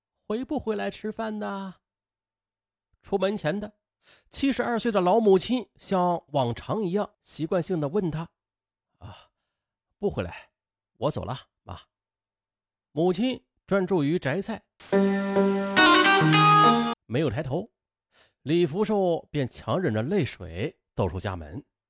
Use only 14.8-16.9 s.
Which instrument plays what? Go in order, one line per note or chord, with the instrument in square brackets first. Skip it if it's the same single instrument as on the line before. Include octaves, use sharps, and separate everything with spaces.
[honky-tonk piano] G3
G3
[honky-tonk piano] D#4 [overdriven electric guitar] F#4
[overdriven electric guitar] F4
F#4
G4
[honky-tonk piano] D#3
[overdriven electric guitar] G#4
[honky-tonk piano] A#3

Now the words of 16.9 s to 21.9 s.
没有抬头，李福寿便强忍着泪水走出家门，